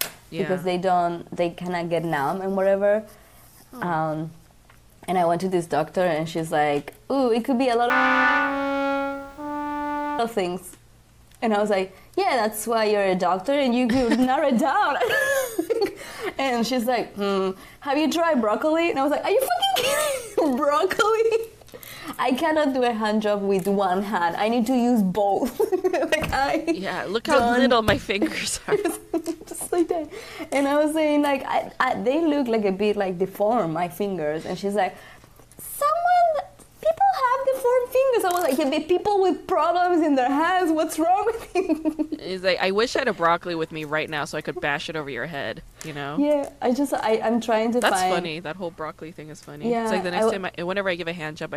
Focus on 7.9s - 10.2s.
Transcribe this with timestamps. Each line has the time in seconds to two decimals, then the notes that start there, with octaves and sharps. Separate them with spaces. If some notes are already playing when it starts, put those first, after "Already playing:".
Already playing: G3 B3 C4 D4
8.26 C#4
9.39 D4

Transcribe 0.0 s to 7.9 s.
yeah. because they don't they cannot get numb and whatever. Um, and I went to this doctor and she's like, "Ooh, it could be a lot